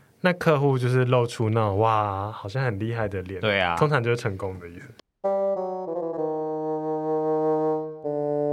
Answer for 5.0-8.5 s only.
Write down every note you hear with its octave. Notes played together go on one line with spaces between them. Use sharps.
G3
F#3
E3
F3
E3
E3
D#3
D3